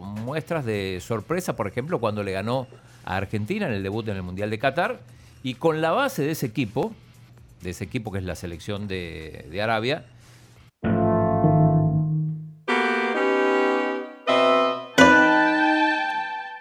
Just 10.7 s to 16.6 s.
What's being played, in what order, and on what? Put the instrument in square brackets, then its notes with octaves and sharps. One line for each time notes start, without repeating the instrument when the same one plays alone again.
[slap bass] A1 G#2 F3 [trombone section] A3 F4
[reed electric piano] D#3
[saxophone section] A#3 B3 F#4 G4 A4 B4
B3 C#4 D#4 G4
B2 C4 B4 D#5 E5
[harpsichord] F2 D5 [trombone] D#4 [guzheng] B4 [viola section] G5 A5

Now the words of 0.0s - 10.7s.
muestras de sorpresa, por ejemplo, cuando le ganó a Argentina en el debut en el Mundial de Qatar. Y con la base de ese equipo, de ese equipo que es la selección de, Arabia,